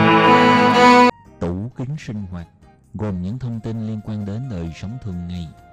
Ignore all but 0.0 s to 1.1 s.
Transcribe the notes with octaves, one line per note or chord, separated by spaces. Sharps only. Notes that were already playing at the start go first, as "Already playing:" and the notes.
Already playing: A2 E3
B3
B3